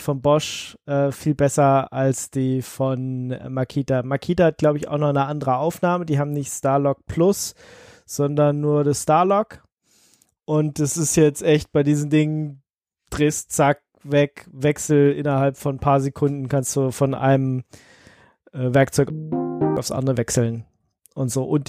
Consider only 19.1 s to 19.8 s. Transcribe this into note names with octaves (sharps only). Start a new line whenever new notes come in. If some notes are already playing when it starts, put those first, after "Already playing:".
Already playing: D#3
C4 F4
D#3 D#4 G4